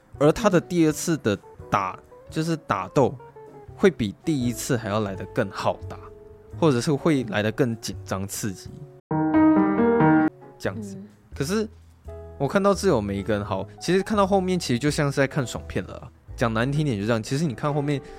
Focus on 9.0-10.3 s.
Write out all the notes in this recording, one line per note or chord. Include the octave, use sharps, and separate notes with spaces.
D#3
D#4
G3
A#3
D#3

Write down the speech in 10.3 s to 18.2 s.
这样子。可是。我看到挚友梅根好，其实看到后面其实就像是在看爽片了。讲难听点就这样，其实你看后面